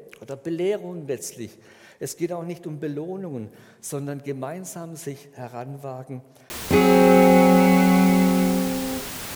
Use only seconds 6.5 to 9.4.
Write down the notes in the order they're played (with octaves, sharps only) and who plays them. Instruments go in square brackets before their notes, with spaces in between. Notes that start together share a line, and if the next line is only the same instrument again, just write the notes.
[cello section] F#3 [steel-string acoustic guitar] C4 G#4